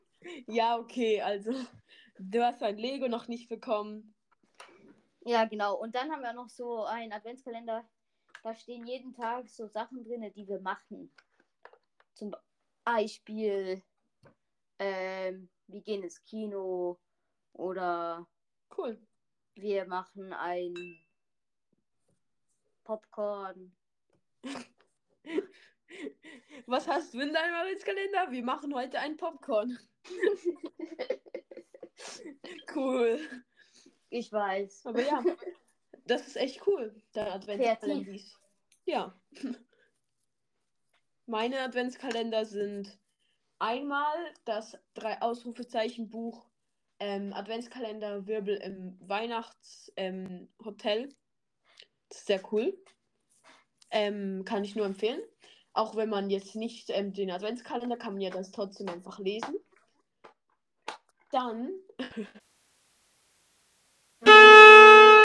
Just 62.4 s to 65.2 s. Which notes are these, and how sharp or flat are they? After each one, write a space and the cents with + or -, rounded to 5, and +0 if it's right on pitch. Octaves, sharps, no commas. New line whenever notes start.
A#3 -15 A4 -40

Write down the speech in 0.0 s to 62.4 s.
Ja, okay, also du hast ein Lego noch nicht bekommen. Ja, genau. Und dann haben wir noch so einen Adventskalender. Da stehen jeden Tag so Sachen drin, die wir machen. Zum Beispiel, ähm, wir gehen ins Kino oder cool. Wir machen ein Popcorn. Was hast du in deinem Adventskalender? Wir machen heute ein Popcorn. cool. Ich weiß. Aber ja, das ist echt cool, der Adventskalender. Ja. Meine Adventskalender sind einmal das drei Ausrufezeichen Buch ähm, Adventskalender Wirbel im Weihnachtshotel. Ähm, sehr cool. Ähm, kann ich nur empfehlen. Auch wenn man jetzt nicht ähm, den Adventskalender, kann man ja das trotzdem einfach lesen. Dann,